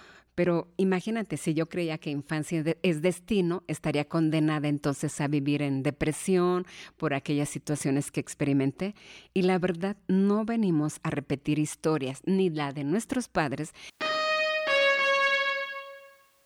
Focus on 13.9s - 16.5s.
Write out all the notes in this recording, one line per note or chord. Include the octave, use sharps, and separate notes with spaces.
D#5
C#5
C#5